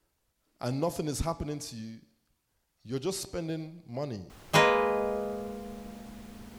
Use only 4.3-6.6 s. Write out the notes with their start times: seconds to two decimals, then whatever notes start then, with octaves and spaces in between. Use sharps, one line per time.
4.53 G#3 A#3 G#4 B4 D#5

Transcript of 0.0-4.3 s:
and nothing is happening to you, you're just spending money.